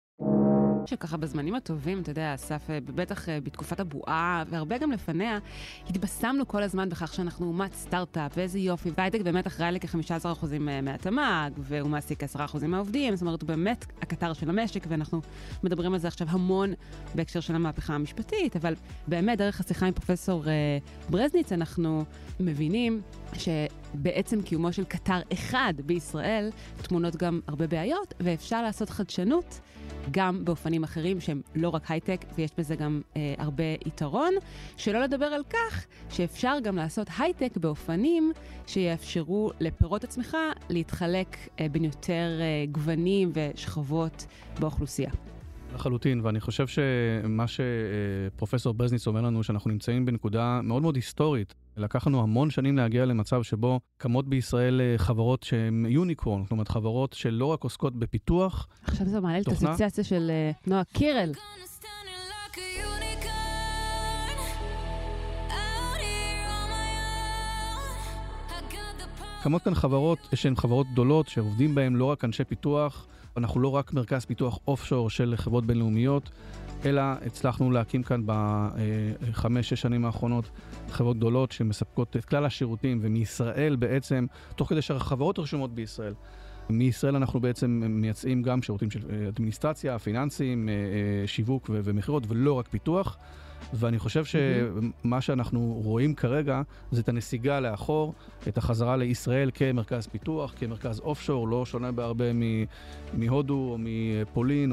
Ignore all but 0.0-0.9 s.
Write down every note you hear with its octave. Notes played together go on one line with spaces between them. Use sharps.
C#2 D3 D#3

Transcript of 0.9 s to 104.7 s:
שככה בזמנים הטובים, אתה יודע, אסף, בטח בתקופת הבועה, והרבה גם לפניה, התבשמנו כל הזמן בכך שאנחנו אומת סטארט-אפ, ואיזה יופי, והייטק באמת אחראי לכ-15% מהתמ"ג, והוא מעסיק 10% מהעובדים, זאת אומרת, הוא באמת הקטר של המשק, ואנחנו מדברים על זה עכשיו המון בהקשר של המהפכה המשפטית, אבל באמת, דרך השיחה עם פרופסור אה, ברזניץ, אנחנו מבינים שבעצם קיומו של קטר אחד בישראל, תמונות גם הרבה בעיות, ואפשר לעשות חדשנות. גם באופנים אחרים שהם לא רק הייטק, ויש בזה גם אה, הרבה יתרון. שלא לדבר על כך שאפשר גם לעשות הייטק באופנים שיאפשרו לפירות הצמיחה להתחלק אה, בין יותר אה, גוונים ושכבות באוכלוסייה. לחלוטין, ואני חושב שמה שפרופסור ברזניץ אומר לנו, שאנחנו נמצאים בנקודה מאוד מאוד היסטורית. לקח לנו המון שנים להגיע למצב שבו קמות בישראל אה, חברות שהן יוניקורן, זאת אומרת חברות שלא רק עוסקות בפיתוח, עכשיו זה מעלה לי את האסוציאציה של אה, נועה קירל. קמות כאן חברות שהן חברות גדולות, שעובדים בהן לא רק אנשי פיתוח, אנחנו לא רק מרכז פיתוח אוף שור של חברות בינלאומיות, אלא הצלחנו להקים כאן בחמש-שש שנים האחרונות חברות גדולות שמספקות את כלל השירותים, ומישראל בעצם, תוך כדי שהחברות רשומות בישראל. מישראל אנחנו בעצם מייצאים גם שירותים של אדמיניסטרציה, פיננסים, אה, אה, שיווק ומכירות, ולא רק פיתוח. ואני חושב שמה שאנחנו רואים כרגע זה את הנסיגה לאחור, את החזרה לישראל כמרכז פיתוח, כמרכז אוף שור, לא שונה בהרבה מהודו או מפולין